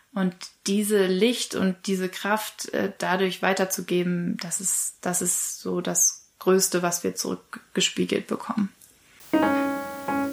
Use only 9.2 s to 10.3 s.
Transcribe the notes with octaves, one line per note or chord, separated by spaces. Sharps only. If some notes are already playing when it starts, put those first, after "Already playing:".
D#4
C#4
C#4